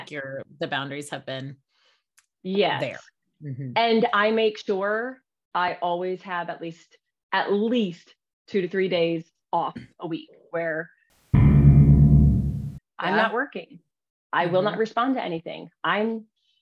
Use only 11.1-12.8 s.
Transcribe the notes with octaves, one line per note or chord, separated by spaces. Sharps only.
D1 C#2 C#3